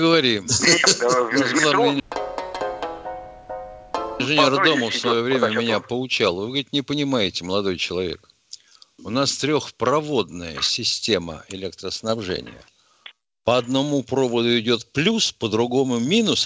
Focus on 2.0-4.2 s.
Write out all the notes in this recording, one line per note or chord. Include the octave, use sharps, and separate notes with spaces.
F3
F#3 G#4 C5 D#5 F#5
F#3
F#3
F3 G#4 C5 D#5 F#5
E3
C5 D#5 F#5 A#5
C5 D#5 F#5 A#5
F3 E4 A4 C#5 E5 A5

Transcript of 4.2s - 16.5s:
инженер дома в свое время меня поучал. Вы, говорит, не понимаете, молодой человек. У нас трехпроводная система электроснабжения. По одному проводу идет плюс, по другому минус,